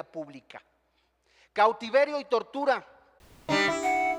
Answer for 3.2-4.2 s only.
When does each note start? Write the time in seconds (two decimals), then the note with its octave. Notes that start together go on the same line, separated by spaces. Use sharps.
3.49 G3 D4 D#4
3.68 E4
3.83 F#5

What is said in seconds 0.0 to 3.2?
pública. Cautiverio y tortura